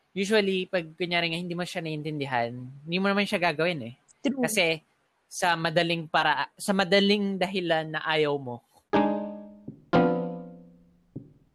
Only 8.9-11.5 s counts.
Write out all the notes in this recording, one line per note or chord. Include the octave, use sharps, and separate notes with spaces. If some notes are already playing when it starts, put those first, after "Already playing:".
G#3 D4 D#4 G#4
F3 B3 C4 D4 F4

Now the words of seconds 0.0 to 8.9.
usually, pag kunyari nga hindi mo siya naiintindihan, hindi mo naman siya gagawin eh. True. Kasi, sa madaling para sa madaling dahilan na ayaw mo.